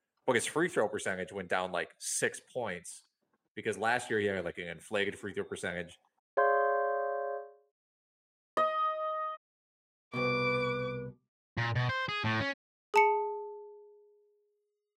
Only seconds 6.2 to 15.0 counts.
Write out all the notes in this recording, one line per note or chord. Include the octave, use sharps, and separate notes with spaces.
G#4 C#5 D5 F5 C6 G6
D#5
C2 B2 B4 D6
A#2
B2
C5
G#4
A2
C#4
G#4 A5 C#7